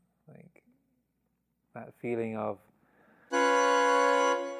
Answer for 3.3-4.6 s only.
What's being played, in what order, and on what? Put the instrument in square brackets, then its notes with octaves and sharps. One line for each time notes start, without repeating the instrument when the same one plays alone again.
[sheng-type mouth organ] C#4 F4 B4 C#5 F#6